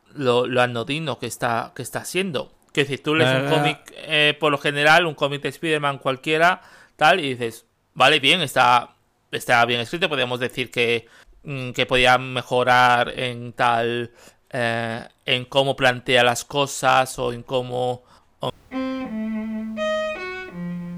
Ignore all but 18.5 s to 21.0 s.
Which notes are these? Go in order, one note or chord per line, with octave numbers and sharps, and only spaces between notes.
C4
A3
D#5
F#4
F3